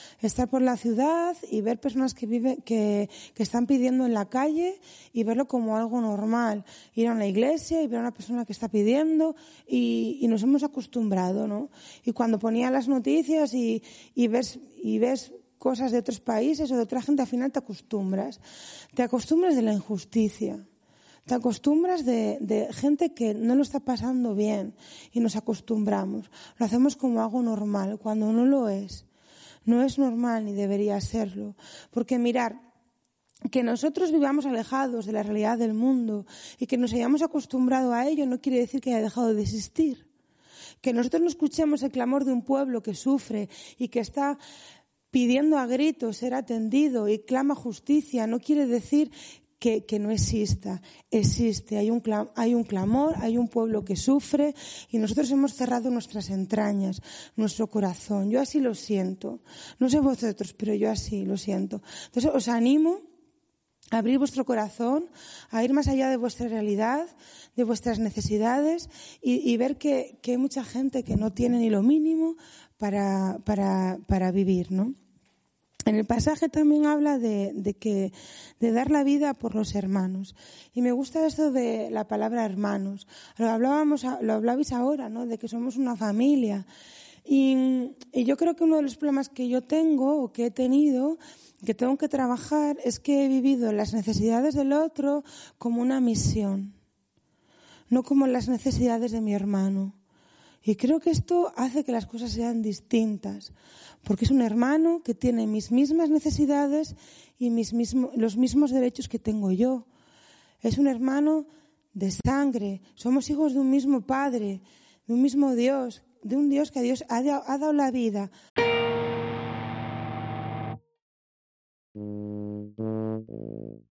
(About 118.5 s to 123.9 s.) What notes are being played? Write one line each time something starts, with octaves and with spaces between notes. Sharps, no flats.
D#2 A2 A#4
G#2
A2
A1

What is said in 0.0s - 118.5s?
estar por la ciudad y ver personas que viven, que, que están pidiendo en la calle y verlo como algo normal. Ir a una iglesia y ver a una persona que está pidiendo y, y nos hemos acostumbrado, ¿no? Y cuando ponía las noticias y, y ves, y ves cosas de otros países o de otra gente, al final te acostumbras. Te acostumbras de la injusticia te acostumbras de, gente que no lo está pasando bien y nos acostumbramos. Lo hacemos como algo normal, cuando no lo es. No es normal ni debería serlo. Porque mirar, que nosotros vivamos alejados de la realidad del mundo y que nos hayamos acostumbrado a ello no quiere decir que haya dejado de existir. Que nosotros no escuchemos el clamor de un pueblo que sufre y que está pidiendo a gritos ser atendido y clama justicia no quiere decir que, que no exista. Existe, hay un, hay un clamor, hay un pueblo que sufre y nosotros hemos cerrado nuestras entrañas, nuestro corazón. Yo así lo siento. No sé vosotros, pero yo así lo siento. Entonces os animo a abrir vuestro corazón, a ir más allá de vuestra realidad, de vuestras necesidades y, y ver que, que, hay mucha gente que no tiene ni lo mínimo para, para, para vivir, ¿no? En el pasaje también habla de, de, que, de dar la vida por los hermanos. Y me gusta esto de la palabra hermanos. Lo hablábamos, lo hablabais ahora, ¿no? De que somos una familia. Y, y yo creo que uno de los problemas que yo tengo o que he tenido que tengo que trabajar es que he vivido las necesidades del otro como una misión, no como las necesidades de mi hermano. Y creo que esto hace que las cosas sean distintas, porque es un hermano que tiene mis mismas necesidades y mis los mismos derechos que tengo yo. Es un hermano de sangre, somos hijos de un mismo Padre, de un mismo Dios, de un Dios que a Dios ha, ha dado la vida